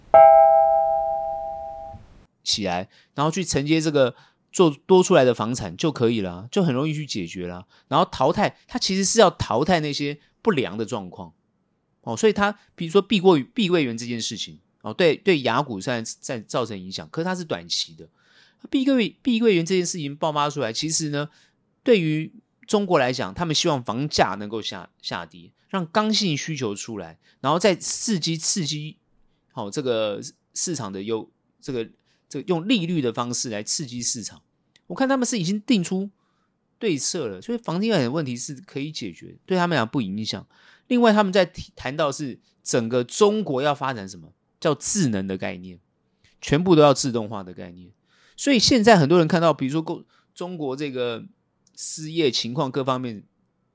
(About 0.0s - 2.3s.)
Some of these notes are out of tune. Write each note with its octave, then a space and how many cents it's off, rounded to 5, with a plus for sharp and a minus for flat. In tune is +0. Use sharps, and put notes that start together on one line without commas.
E5 -5 G5 +35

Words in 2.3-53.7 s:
起来，然后去承接这个。做多出来的房产就可以了，就很容易去解决了。然后淘汰，它其实是要淘汰那些不良的状况哦。所以它比如说碧桂碧桂园这件事情哦，对对，雅股在在造成影响，可是它是短期的。碧桂碧桂园这件事情爆发出来，其实呢，对于中国来讲，他们希望房价能够下下跌，让刚性需求出来，然后再刺激刺激好这个市场的优这个。这个用利率的方式来刺激市场，我看他们是已经定出对策了，所以房地产的问题是可以解决，对他们俩不影响。另外，他们在谈到是整个中国要发展什么叫智能的概念，全部都要自动化的概念。所以现在很多人看到，比如说中国这个失业情况各方面，